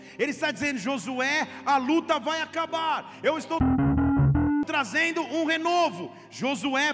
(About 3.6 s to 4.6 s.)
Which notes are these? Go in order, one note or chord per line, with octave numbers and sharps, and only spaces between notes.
E1 C4
D2 C#3 C#4
E1 C#4
D2 C#3
E1 D4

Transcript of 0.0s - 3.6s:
Ele está dizendo: Josué, a luta vai acabar. Eu estou